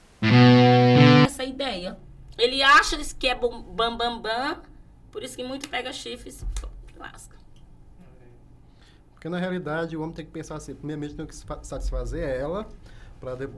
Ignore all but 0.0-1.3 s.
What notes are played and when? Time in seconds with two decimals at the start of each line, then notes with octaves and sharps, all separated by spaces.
0.23 A2
0.32 B2 B3
0.96 D3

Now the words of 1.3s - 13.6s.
essa ideia. Ele acha que é bam bam bam, por isso que muito pega chifres e lasca. Porque na realidade o homem tem que pensar assim, primeiramente tem que sa- satisfazer ela, para depois...